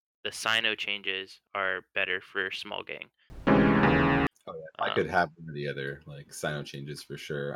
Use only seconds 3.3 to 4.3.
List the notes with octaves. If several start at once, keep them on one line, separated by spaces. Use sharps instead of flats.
D2 C3 E3 G#3 C#4
D#2 C#3 E3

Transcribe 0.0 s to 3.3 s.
the Cyno changes are better for small gang.